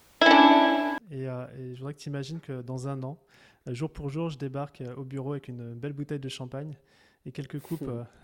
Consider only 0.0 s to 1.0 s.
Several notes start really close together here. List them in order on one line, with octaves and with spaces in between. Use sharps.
E4 C#4 D4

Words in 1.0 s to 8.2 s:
Et, euh, et je voudrais que tu imagines que dans un an, jour pour jour, je débarque au bureau avec une belle bouteille de champagne et quelques coupes euh,